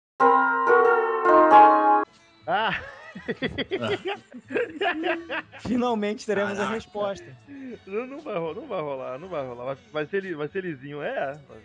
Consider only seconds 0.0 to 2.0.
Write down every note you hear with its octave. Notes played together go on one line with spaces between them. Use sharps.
C4 A#4 B5
F#4 A4 A#4
A4
D#4 F4
C#4 G#4 G#5 C6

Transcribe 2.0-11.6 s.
Ah! Finalmente teremos a Caraca. resposta. Não, não vai rolar, não vai rolar, não vai rolar. Vai, vai ser, vai ser lisinho. É,